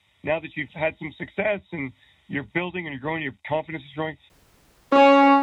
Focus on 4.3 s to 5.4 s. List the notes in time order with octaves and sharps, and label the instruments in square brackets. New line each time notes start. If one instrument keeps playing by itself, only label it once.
[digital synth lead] C#4 [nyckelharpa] C#5